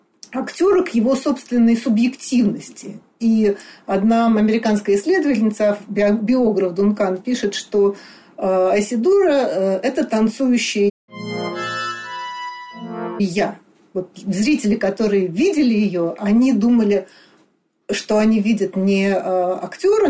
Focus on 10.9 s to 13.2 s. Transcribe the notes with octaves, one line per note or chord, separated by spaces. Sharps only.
A#2 F3 G#3 C6
E6 F#6 G#6 A6
B5
F3 A3 A#3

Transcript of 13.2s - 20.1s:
«я». Вот зрители, которые видели ее, они думали, что они видят не э, актера